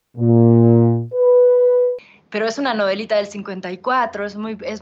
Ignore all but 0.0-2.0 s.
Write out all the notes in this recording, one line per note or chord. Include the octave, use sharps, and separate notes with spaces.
A#2
B4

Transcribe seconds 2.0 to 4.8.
pero es una novelita del 54, es muy, es